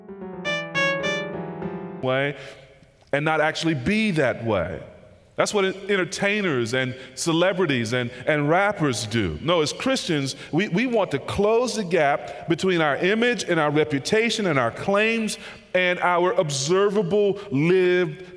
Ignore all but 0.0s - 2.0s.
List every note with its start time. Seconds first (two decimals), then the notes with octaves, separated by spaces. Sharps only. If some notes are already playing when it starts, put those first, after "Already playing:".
Already playing: F#3 G#3 A3
0.08 G3
0.21 F#3
0.33 F3
0.45 E3 D5
0.75 D#3 F3 C#5
1.00 G#3
1.03 F3 G3 D5
1.33 E3 F#3
1.62 F3 G3